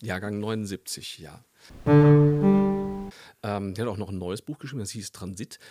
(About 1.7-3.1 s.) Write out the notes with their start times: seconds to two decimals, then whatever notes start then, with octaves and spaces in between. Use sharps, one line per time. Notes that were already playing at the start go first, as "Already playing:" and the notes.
1.87 D3
2.41 G3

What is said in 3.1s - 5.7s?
Ähm, die hat auch noch ein neues Buch geschrieben, das hieß Transit.